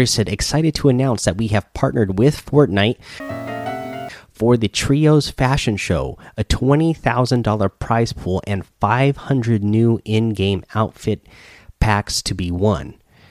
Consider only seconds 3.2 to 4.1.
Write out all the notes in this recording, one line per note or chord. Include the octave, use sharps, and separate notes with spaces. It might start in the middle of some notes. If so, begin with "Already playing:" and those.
Already playing: C#4 D#5
A#2 E5
A3 D#5 F5
C3 E5 F#5
C3
F5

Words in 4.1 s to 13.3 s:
for the Trios Fashion Show, a $20,000 prize pool, and 500 new in game outfit packs to be won.